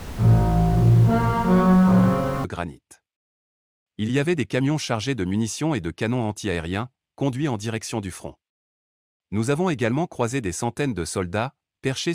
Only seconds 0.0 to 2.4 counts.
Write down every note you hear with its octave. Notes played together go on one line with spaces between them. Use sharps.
A1
A#1
A#3
F#3
C#3 C4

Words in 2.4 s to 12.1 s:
granit. Il y avait des camions chargés de munitions et de canons antiaériens, conduits en direction du front. Nous avons également croisé des centaines de soldats, perchés